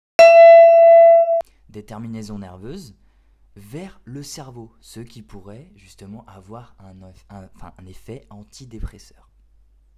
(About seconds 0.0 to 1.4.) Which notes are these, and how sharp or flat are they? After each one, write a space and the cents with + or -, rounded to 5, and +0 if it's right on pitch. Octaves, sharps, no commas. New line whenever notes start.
E5 +25